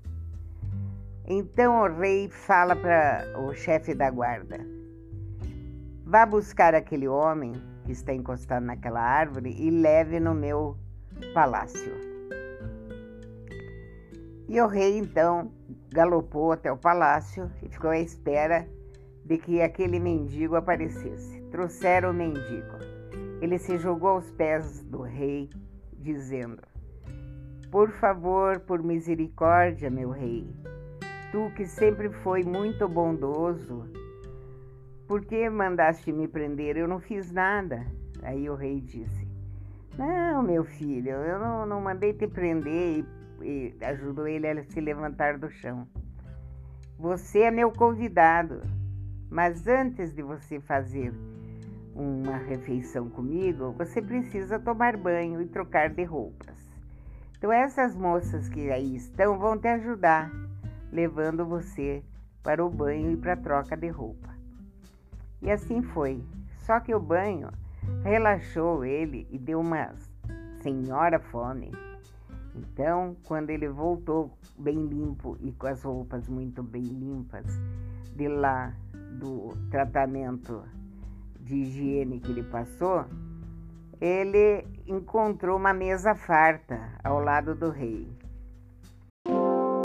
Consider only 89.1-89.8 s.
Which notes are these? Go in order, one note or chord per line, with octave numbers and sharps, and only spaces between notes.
G3 C4 F4 A4